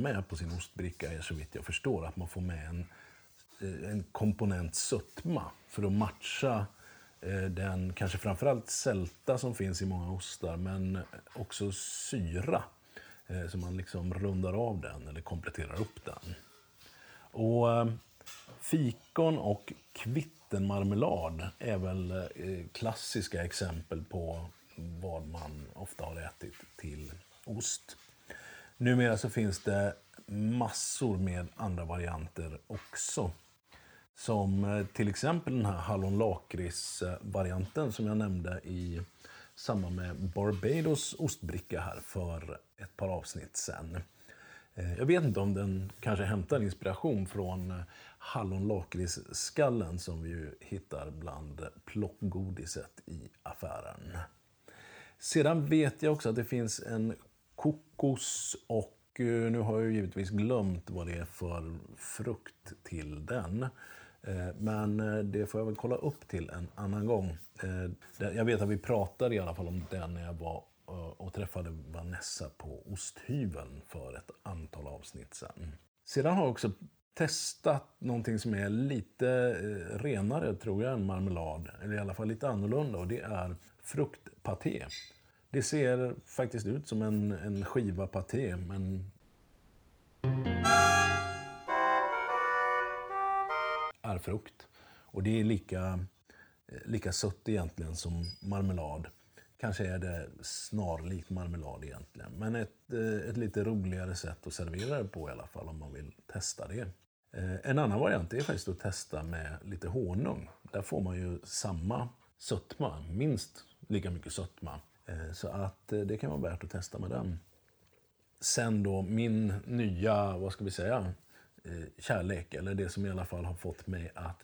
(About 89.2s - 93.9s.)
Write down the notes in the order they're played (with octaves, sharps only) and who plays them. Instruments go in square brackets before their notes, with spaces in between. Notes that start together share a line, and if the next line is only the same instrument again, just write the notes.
[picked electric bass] C3
F2 A#3
[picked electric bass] F#1 [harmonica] G4 F5 G#5
[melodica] G3 E4 F#4 C5
A#4 F#5
F#4 B4 D5
G4
A#4 D#5 C6